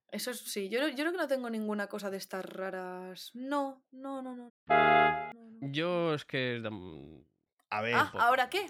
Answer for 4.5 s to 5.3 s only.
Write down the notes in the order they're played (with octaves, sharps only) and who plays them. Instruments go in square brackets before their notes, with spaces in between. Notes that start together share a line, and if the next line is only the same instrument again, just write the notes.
[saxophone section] D#2 E5 F5 [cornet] G#4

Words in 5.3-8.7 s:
no. Yo es que. A ver. Ah, ¿ahora qué?